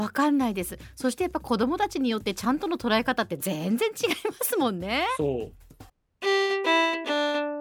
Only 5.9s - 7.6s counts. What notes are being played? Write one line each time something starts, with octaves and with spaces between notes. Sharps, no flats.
G4
E4
D4